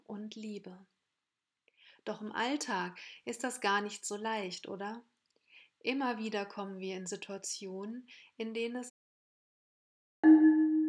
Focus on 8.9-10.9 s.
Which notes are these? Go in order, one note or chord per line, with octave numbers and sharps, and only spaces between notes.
D#4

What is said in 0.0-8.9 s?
und Liebe. Doch im Alltag ist das gar nicht so leicht, oder? Immer wieder kommen wir in Situationen, in denen es